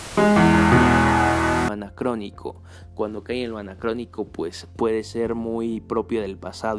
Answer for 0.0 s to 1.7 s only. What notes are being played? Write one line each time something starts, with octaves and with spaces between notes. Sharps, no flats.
G#3
E2
E1
B2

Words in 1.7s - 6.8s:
anacrónico. Cuando cae en lo anacrónico, pues puede ser muy propio del pasado,